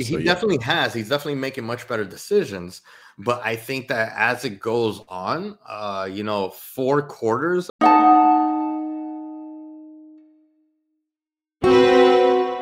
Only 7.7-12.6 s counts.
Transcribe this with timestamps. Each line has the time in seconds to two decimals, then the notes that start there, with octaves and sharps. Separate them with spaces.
7.81 D#4 F#5 A5
11.64 C4 F#4 B4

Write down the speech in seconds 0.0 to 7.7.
he so, definitely yeah. has. He's definitely making much better decisions. But I think that as it goes on, uh, you know, four quarters